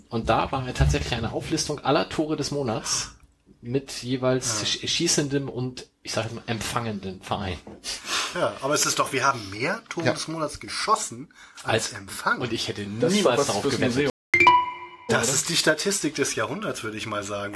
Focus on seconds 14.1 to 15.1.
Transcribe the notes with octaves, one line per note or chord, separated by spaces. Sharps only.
C7
D7
B5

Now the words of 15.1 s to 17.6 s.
Das oder? ist die Statistik des Jahrhunderts, würde ich mal sagen.